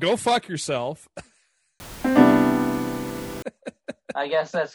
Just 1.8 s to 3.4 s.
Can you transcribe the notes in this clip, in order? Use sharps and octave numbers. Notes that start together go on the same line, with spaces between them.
C4
C3 E3 G3 B3 D4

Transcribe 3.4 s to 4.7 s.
I guess that's